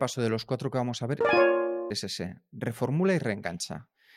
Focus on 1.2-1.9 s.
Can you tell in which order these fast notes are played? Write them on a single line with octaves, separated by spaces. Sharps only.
A#4 D5 G#5 F4 C#5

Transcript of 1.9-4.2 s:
es ese, reformula y reengancha.